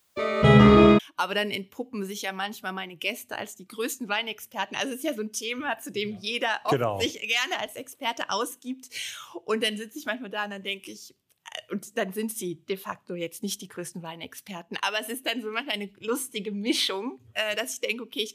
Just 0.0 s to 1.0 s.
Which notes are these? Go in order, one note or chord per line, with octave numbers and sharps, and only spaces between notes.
A3 G4 D5 D#5
D2 C3 G#3 G#4 B4 E5
C#2 F#2 D4 G#4
E4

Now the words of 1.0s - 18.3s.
Aber dann entpuppen sich ja manchmal meine Gäste als die größten Weinexperten. Also es ist ja so ein Thema, zu dem jeder oft Genau. sich gerne als Experte ausgibt. Und dann sitze ich manchmal da und dann denke ich, und dann sind sie de facto jetzt nicht die größten Weinexperten. Aber es ist dann so manchmal eine lustige Mischung, äh, dass ich denke, okay, ich